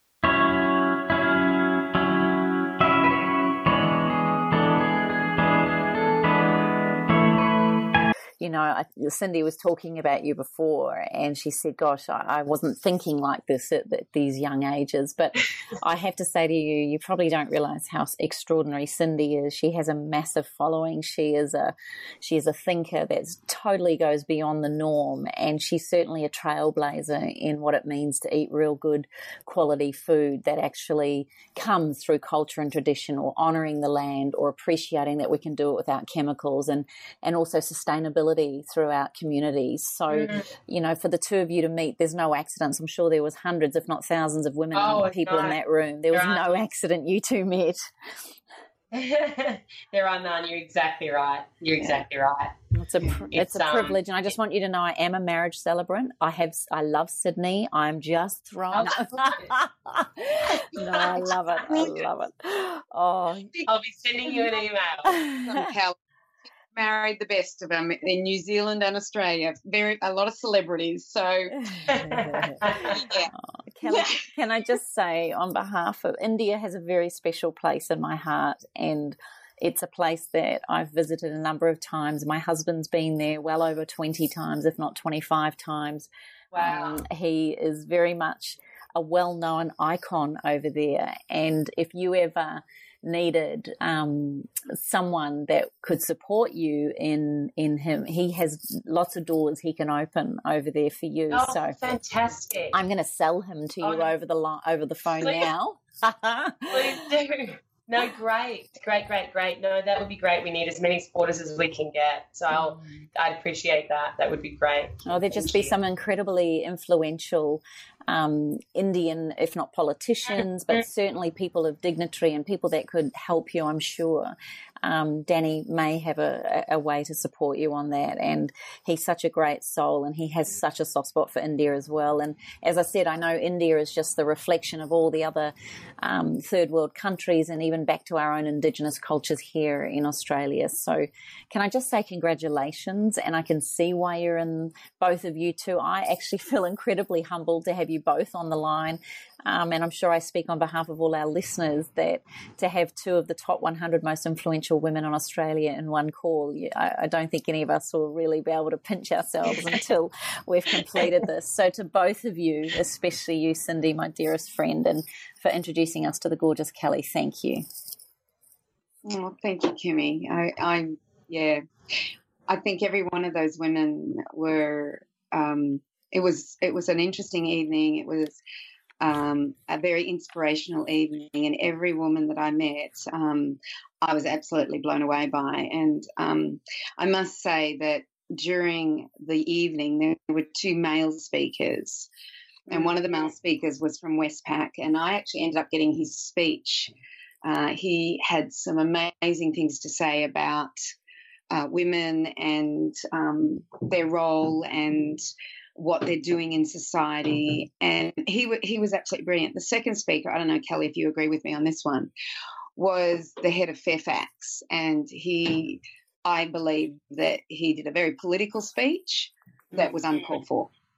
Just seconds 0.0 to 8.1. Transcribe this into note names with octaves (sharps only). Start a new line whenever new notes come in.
F#3 C#4 E4 C#5
F#3 C#4 E4
F#3 C#4 E4
F#3 C#4 E4 E5
B4
C#5
E3 G#3 B3 D4 C#5
G#4
E3 G#3 B3 D4 A4
G#4
G#4
E3 G#3 B3 D4 G#4
G#4
A4
E3 G#3 B3 D4 B4
E3 A3 E4 C#5
B4
E3 A3 G#5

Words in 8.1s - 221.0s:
you know, I, Cindy was talking about you before, and she said, "Gosh, I, I wasn't thinking like this at, at these young ages." But I have to say to you, you probably don't realize how extraordinary Cindy is. She has a massive following. She is a she is a thinker that totally goes beyond the norm, and she's certainly a trailblazer in what it means to eat real good quality food that actually comes through culture and tradition, or honoring the land, or appreciating that we can do it without chemicals, and and also sustainability throughout communities. So, mm. you know, for the two of you to meet, there's no accidents. I'm sure there was hundreds, if not thousands, of women oh, and people in that room. There was no accident you two met. there are none. You're exactly right. You're exactly right. It's a it's, it's a um, privilege, and I just want you to know I am a marriage celebrant. I have I love Sydney. I'm just thrown. Oh, no, I love it. I love it. Oh, I'll be sending you an email married the best of them in New Zealand and Australia. Very a lot of celebrities. So, yeah. oh, can, I, can I just say, on behalf of India, has a very special place in my heart, and it's a place that I've visited a number of times. My husband's been there well over twenty times, if not twenty-five times. Wow, um, he is very much a well-known icon over there, and if you ever needed um, someone that could support you in in him. He has lots of doors he can open over there for you. Oh, so fantastic! I'm going to sell him to you oh, over the over the phone please, now. please do. No, great, great, great, great. No, that would be great. We need as many supporters as we can get. So I'll, mm. I'd appreciate that. That would be great. Oh, there'd just be some incredibly influential um, Indian, if not politicians, but mm-hmm. certainly people of dignitary and people that could help you, I'm sure. Um, Danny may have a, a, way to support you on that. And he's such a great soul and he has such a soft spot for India as well. And as I said, I know India is just the reflection of all the other um, third world countries and even back to our own indigenous cultures here in Australia. So can I just say congratulations? And I can see why you're in both of you too. I actually feel incredibly humbled to have you both on the line. Um, and I'm sure I speak on behalf of all our listeners that to have two of the top 100 most influential women in Australia in one call, I, I don't think any of us will really be able to pinch ourselves until we've completed this. So to both of you, especially you, Cindy, my dearest friend, and for introducing us to the gorgeous Kelly, thank you. Oh, thank you, Kimmy. I, I, yeah, I think every one of those women were. Um, it was it was an interesting evening. It was um, a very inspirational evening, and every woman that I met, um, I was absolutely blown away by. And um, I must say that during the evening, there were two male speakers, and one of the male speakers was from Westpac, and I actually ended up getting his speech. Uh, he had some amazing things to say about uh, women and um, their role and what they're doing in society. And he he was absolutely brilliant. The second speaker, I don't know, Kelly, if you agree with me on this one, was the head of Fairfax, and he, I believe that he did a very political speech that was uncalled for.